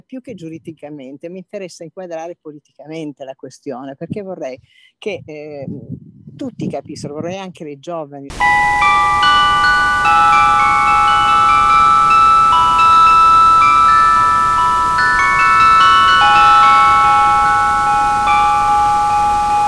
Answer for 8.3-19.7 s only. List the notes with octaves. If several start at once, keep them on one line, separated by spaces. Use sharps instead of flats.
G#5 B5 B6
D6 D7
D6 F#6 F#7
F#6
G#5 E6 E7
D6 D7
D6
C#6 C#7
G#5 E6 E7
F#6 F#7
D6 E6 E7
D6 D7
D6 E6 D7
E6 E7
B5
E6 E7
E6
E6 E7
E6
D6 D7
E6
A6
B5
B5
F#6 A6
C#6 C#7
E6 F#6 E7
E6 E7
C#6 F#6 F#7
F#6 F#7
G#5
E6 E7
C#6 C#7
G#5
F#6
G#5
G#5 D6 D7
G#5
G#5
G#5